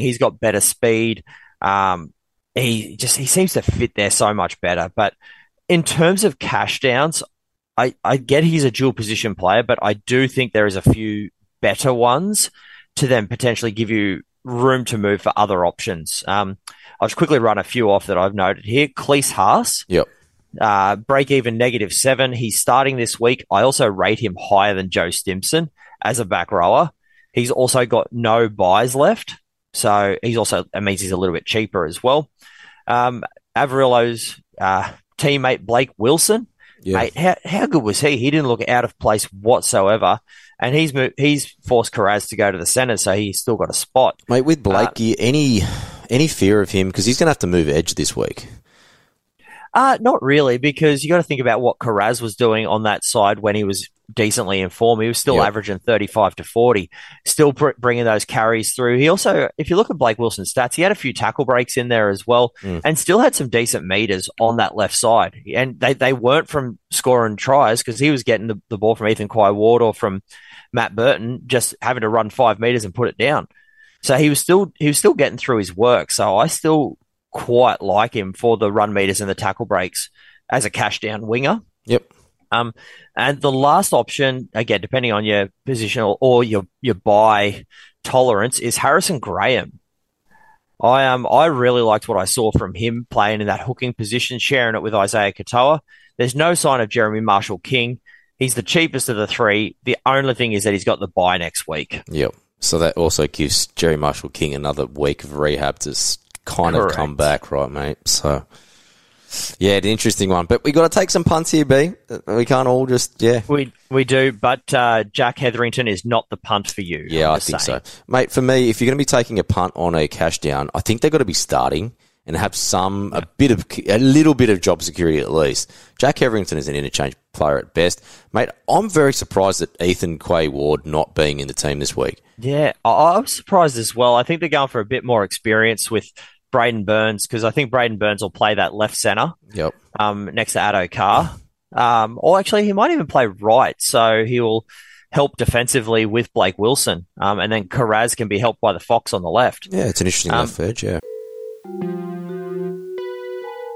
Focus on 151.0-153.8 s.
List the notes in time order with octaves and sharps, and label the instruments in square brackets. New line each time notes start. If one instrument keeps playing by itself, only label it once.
[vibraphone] A4 B4
G3 F4 F#4
[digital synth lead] F3
[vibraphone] F#4
[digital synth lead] B4
[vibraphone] A#4 G#5 A5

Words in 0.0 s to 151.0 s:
He's got better speed. Um, he just he seems to fit there so much better. But in terms of cash downs, I I get he's a dual position player, but I do think there is a few better ones to then potentially give you room to move for other options. Um, I'll just quickly run a few off that I've noted here. Klese Haas, Yep. uh, break even negative seven. He's starting this week. I also rate him higher than Joe Stimson as a back rower. He's also got no buys left. So he's also, that means he's a little bit cheaper as well. Um, Averillo's uh, teammate Blake Wilson, Yeah. mate, how, how good was he? He didn't look out of place whatsoever. And he's he's forced Kiraz to go to the centre, so he's still got a spot. Mate, with Uh, Blakey, any any fear of him because he's going to have to move edge this week. Uh, not really, because you got to think about what Kiraz was doing on that side when he was decently in form. He was still Yep. averaging 35 to 40, still br- bringing those carries through. He also, if you look at Blake Wilson's stats, he had a few tackle breaks in there as well Mm. and still had some decent meters on that left side. And they, they weren't from scoring tries because he was getting the, the ball from Ethan Quai Ward or from Matt Burton, just having to run five meters and put it down. So he was still he was still getting through his work. So I still quite like him for the run meters and the tackle breaks as a cash down winger. Yep. Um, and the last option, again, depending on your positional or your your buy tolerance, is Harrison Graham. I um I really liked what I saw from him playing in that hooking position, sharing it with Isaiah Katoa. There's no sign of Jeremy Marshall King. He's the cheapest of the three. The only thing is that he's got the buy next week. Yep. So that also gives Jerry Marshall King another week of rehab to kind of come back, right, mate? So, yeah, an interesting one. But we got to take some punts here, B. We can't all just, yeah. We we do, but uh, Jack Hetherington is not the punt for you. Yeah, I think saying. so. Mate, for me, if you're going to be taking a punt on a cash down, I think they've got to be starting and have some, a bit of, a little bit of job security at least. Jack Hetherington is an interchange player at best. Mate, I'm very surprised at Ethan Quai Ward not being in the team this week. Yeah, I, I was surprised as well. I think they're going for a bit more experience with Braidon Burns because I think Braidon Burns will play that left center Yep. um, next to Addo Carr. Um, or actually, he might even play right, so he will help defensively with Blake Wilson. Um, and then Kiraz can be helped by the Fox on the left. Yeah, it's an interesting Um, left edge, yeah.